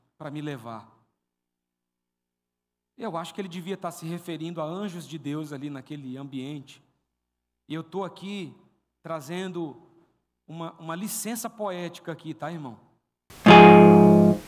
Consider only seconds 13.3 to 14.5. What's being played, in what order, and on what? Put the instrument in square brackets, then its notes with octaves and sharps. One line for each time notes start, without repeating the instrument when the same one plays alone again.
[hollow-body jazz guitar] G#2 F3 G#4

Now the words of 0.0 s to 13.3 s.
para me levar. Eu acho que ele devia estar se referindo a anjos de Deus ali naquele ambiente. E eu estou aqui trazendo uma, uma licença poética aqui, tá, irmão?